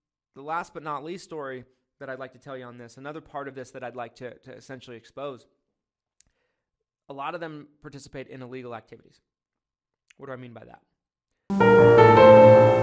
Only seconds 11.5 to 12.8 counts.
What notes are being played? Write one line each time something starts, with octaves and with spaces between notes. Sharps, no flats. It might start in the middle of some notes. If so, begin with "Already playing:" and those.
Already playing: G3
A#1 A#4
A#1
A2 A4
A2 A4 C5
A#1
A#1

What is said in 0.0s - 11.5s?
the last but not least story that I'd like to tell you on this, another part of this that I'd like to, to essentially expose. a lot of them participate in illegal activities. What do I mean by that?